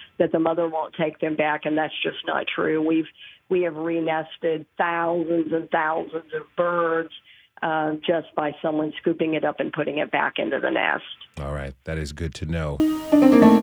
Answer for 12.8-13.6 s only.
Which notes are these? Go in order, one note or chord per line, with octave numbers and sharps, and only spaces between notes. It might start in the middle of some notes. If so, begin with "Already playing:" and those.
Already playing: D#4
D4
C4
A#3
A3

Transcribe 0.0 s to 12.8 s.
that the mother won't take them back, and that's just not true. We've we have renested thousands and thousands of birds uh, just by someone scooping it up and putting it back into the nest. All right, that is good to know.